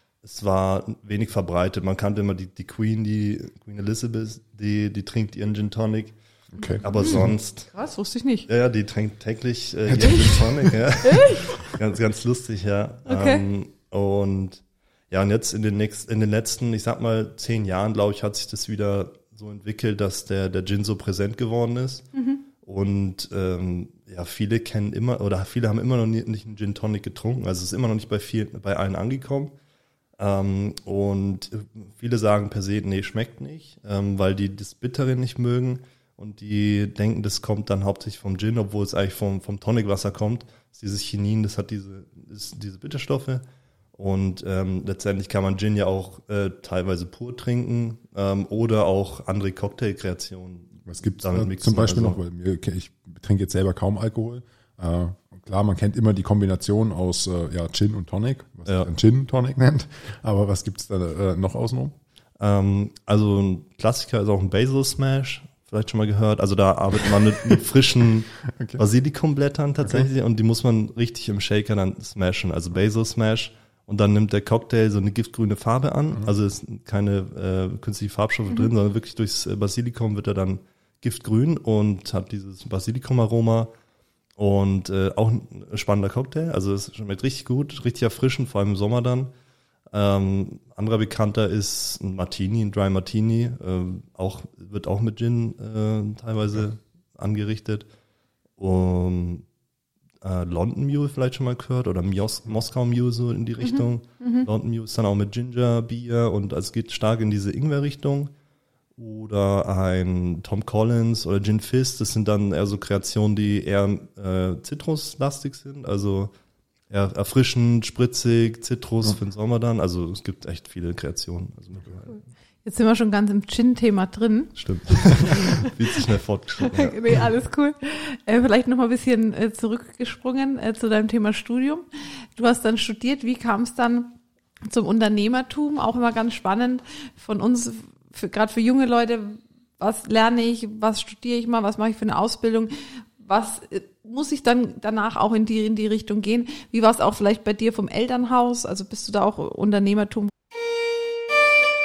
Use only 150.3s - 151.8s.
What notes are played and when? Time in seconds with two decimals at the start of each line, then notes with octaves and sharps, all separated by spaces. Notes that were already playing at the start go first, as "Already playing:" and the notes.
150.55 A#4
151.31 D5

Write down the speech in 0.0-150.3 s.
es war wenig verbreitet. Man kannte immer die, die Queen, die Queen Elizabeth, die die trinkt ihren Gin Tonic, Okay. aber sonst Was? Wusste ich nicht. ja, ja, die trinkt täglich äh, ihren Gin Tonic, ja. ganz ganz lustig, ja. Okay. Ähm, und ja, und jetzt in den nächsten in den letzten, ich sag mal zehn Jahren, glaube ich, hat sich das wieder so entwickelt, dass der der Gin so präsent geworden ist. Und ähm, ja, viele kennen immer oder viele haben immer noch nie, nicht einen Gin Tonic getrunken. Also es ist immer noch nicht bei vielen, bei allen angekommen. Ähm, und viele sagen per se, nee, schmeckt nicht, ähm, weil die das Bittere nicht mögen und die denken, das kommt dann hauptsächlich vom Gin, obwohl es eigentlich vom, vom Tonicwasser kommt. Das ist dieses Chinin, das hat diese, ist diese Bitterstoffe. Und ähm, letztendlich kann man Gin ja auch äh, teilweise pur trinken ähm, oder auch andere Cocktailkreationen Was gibt's damit äh, mixen. zum Beispiel Also- noch? Weil ich trinke jetzt selber kaum Alkohol. Äh, klar, man kennt immer die Kombination aus äh, ja, Gin und Tonic, was Ja. man Gin Tonic nennt. Aber was gibt's da äh, noch außenrum? Ähm, also ein Klassiker ist auch ein Basil Smash, vielleicht schon mal gehört. Also da arbeitet man mit, mit frischen Okay. Basilikumblättern tatsächlich und die muss man richtig im Shaker dann smashen. Also Basil Smash und dann nimmt der Cocktail so eine giftgrüne Farbe an. Also es sind keine äh, künstlichen Farbstoffe drin, sondern wirklich durchs Basilikum wird er dann giftgrün und hat dieses Basilikum-Aroma. Und äh, auch ein spannender Cocktail. Also es schmeckt richtig gut, richtig erfrischend, vor allem im Sommer dann. Ähm, anderer bekannter ist ein Martini, ein Dry Martini. Ähm, auch, wird auch mit Gin äh, teilweise angerichtet. Um, äh, London Mule vielleicht schon mal gehört oder Mios Moskau Mule so in die Richtung. London Mule ist dann auch mit Ginger Bier und also es geht stark in diese Ingwer-Richtung. Oder ein Tom Collins oder Gin Fizz, das sind dann eher so Kreationen, die eher äh, zitruslastig sind, also eher erfrischend, spritzig, Zitrus für den Sommer dann. Also es gibt echt viele Kreationen. Also. Jetzt sind wir schon ganz im Gin-Thema drin. Stimmt. Viel zu schnell fortgeschritten. Ja. nee, alles cool. Äh, vielleicht noch mal ein bisschen äh, zurückgesprungen äh, zu deinem Thema Studium. Du hast dann studiert. Wie kam es dann zum Unternehmertum? Auch immer ganz spannend von uns, gerade für junge Leute. Was lerne ich? Was studiere ich mal? Was mache ich für eine Ausbildung? Was äh, muss ich dann danach auch in die, in die Richtung gehen? Wie war es auch vielleicht bei dir vom Elternhaus? Also bist du da auch Unternehmertum?